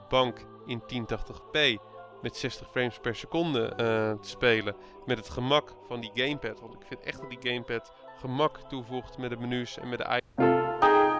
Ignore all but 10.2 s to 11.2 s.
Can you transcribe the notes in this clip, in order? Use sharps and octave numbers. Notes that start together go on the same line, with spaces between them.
C3 F4 A4 F5
D#4 G#4 G5